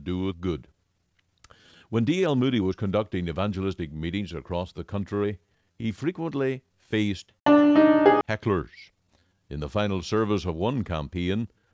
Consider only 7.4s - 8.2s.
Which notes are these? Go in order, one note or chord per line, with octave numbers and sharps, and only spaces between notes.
D4
D#4
G#4